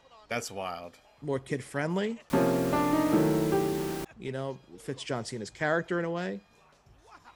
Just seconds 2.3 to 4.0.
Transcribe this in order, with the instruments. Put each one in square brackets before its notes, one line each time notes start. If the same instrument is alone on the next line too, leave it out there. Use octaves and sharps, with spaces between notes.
[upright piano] C3 F3 A#3 C#4
D4
D#4
D#3 F#3 A3 E4
G4